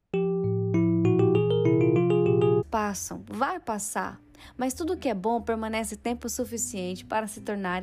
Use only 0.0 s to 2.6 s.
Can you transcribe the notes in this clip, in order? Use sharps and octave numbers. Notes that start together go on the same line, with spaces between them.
F3 G4
A2
F3 E4
A#2 F#4
G4
E3 G#4
A#4
C3 E4
F4
F3 F4
G#4
A#2 G4
G#4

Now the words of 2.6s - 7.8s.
passam, vai passar. Mas tudo que é bom permanece tempo suficiente para se tornar